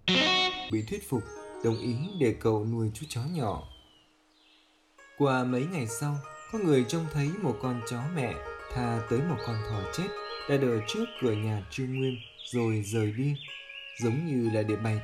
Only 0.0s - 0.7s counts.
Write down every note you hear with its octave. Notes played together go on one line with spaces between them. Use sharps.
F#3
C4
D#4
F#4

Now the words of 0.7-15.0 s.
bị thuyết phục, đồng ý để cậu nuôi chú chó nhỏ qua mấy ngày sau, có người trông thấy một con chó mẹ tha tới một con thỏ chết đã đợi trước cửa nhà Trương Nguyên rồi rời đi, giống như là để bày